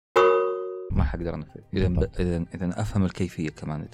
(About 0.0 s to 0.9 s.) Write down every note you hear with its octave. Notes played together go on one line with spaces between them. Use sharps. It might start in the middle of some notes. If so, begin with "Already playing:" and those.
F#4 A#4 C#5 B5 C#6 D#6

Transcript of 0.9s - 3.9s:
ما حقدر أنفذ. اذا اذا اذا أفهم الكيفية كمان.